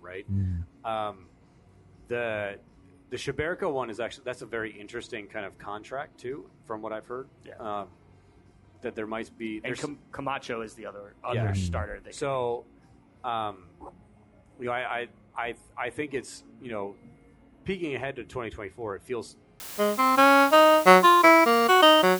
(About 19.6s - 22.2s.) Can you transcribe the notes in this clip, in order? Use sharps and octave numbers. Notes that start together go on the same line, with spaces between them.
G#3
C4
C#4
D#4
F#3
F4
E4
A#3
F#4
D#4
F#3